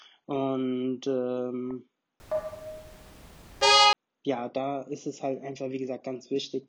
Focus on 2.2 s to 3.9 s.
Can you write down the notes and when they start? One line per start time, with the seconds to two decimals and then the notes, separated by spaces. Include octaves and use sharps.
2.31 D#5
3.62 G#4 C#5 A5 A#5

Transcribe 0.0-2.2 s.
Und ähm,